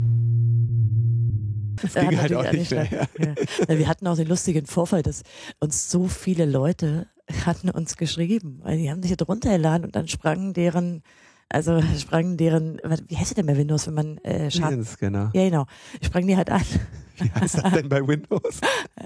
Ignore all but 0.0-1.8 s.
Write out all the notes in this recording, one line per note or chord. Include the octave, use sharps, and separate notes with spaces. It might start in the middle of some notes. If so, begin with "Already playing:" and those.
Already playing: A#2
A#2
G#2
A#2
G#2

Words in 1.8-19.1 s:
äh, ging halt auch nicht mehr, angeschlagen. Ja. Ja, Wir hatten auch den lustigen Vorfall, dass uns so viele Leute hatten uns geschrieben, weil die haben sich das runtergeladen und dann sprangen deren, also sprangen deren, wie heißt denn bei Windows, wenn man äh, Schad Scanner? Ja, genau. Sprangen die halt an. Wie heißt das denn bei Windows?